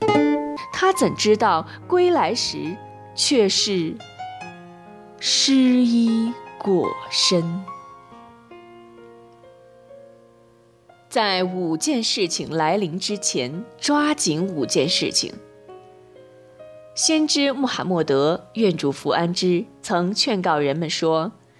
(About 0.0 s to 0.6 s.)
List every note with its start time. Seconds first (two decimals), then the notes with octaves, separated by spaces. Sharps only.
0.02 A4
0.08 G#4
0.15 D4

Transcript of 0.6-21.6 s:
他怎知道归来时却是湿衣裹身？在五件事情来临之前，抓紧五件事情。先知穆罕默德愿主福安之曾劝告人们说，